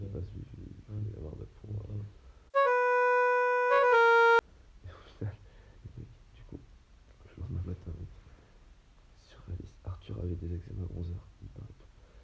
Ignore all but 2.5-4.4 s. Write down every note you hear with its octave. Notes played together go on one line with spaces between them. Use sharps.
C#5
B4
C#5
B4
A#4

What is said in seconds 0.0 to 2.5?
j'ai pas suivi, je voulais l'avoir de pour. euh,